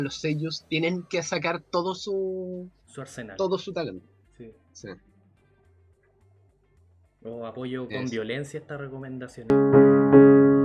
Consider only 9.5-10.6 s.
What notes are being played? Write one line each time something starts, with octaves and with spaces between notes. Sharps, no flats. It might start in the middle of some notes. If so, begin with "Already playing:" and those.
Already playing: C#3 G#3 C#4
C#3 G#3 C#4
C#3 G#3 C#4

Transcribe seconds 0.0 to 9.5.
los sellos tienen que sacar todo su Su arsenal. todo su talento. Sí. Sí. O apoyo con Es- violencia esta recomendación.